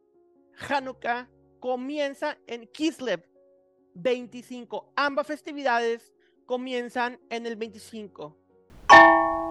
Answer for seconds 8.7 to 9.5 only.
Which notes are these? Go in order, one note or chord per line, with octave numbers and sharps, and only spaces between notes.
E4 E5 G5 G#5 B5 C#6